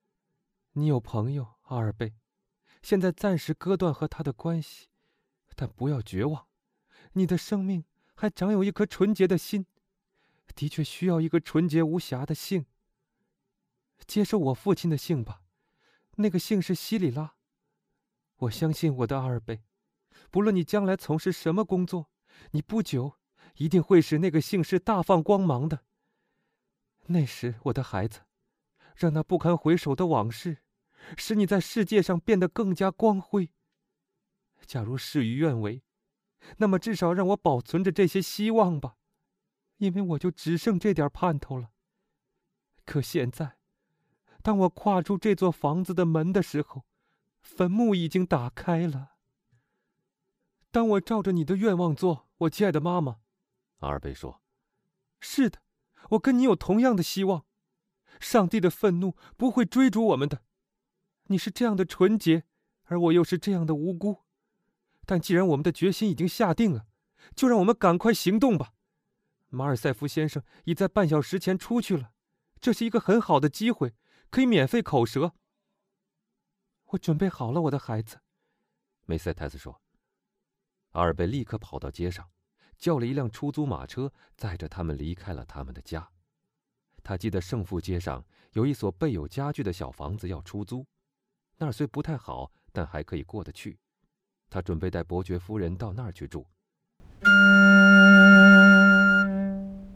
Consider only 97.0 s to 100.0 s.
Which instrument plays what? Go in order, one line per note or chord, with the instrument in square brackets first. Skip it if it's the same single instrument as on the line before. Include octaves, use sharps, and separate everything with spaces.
[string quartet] G3 [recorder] F6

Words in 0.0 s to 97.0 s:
你有朋友阿尔贝，现在暂时割断和他的关系，但不要绝望。你的生命还长有一颗纯洁的心，的确需要一个纯洁无瑕的姓。接受我父亲的姓吧，那个姓是西里拉。我相信我的阿尔贝，不论你将来从事什么工作，你不久一定会使那个姓氏大放光芒的。那时，我的孩子，让那不堪回首的往事，使你在世界上变得更加光辉。假如事与愿违，那么至少让我保存着这些希望吧，因为我就只剩这点盼头了。可现在，当我跨出这座房子的门的时候，坟墓已经打开了。当我照着你的愿望做，我亲爱的妈妈，阿尔贝说：“是的。”我跟你有同样的希望，上帝的愤怒不会追逐我们的。你是这样的纯洁，而我又是这样的无辜。但既然我们的决心已经下定了，就让我们赶快行动吧。马尔塞夫先生已在半小时前出去了，这是一个很好的机会，可以免费口舌。我准备好了，我的孩子。梅塞泰斯说。阿尔贝立刻跑到街上。叫了一辆出租马车，载着他们离开了他们的家。他记得圣父街上有一所备有家具的小房子要出租，那儿虽不太好，但还可以过得去。他准备带伯爵夫人到那儿去住。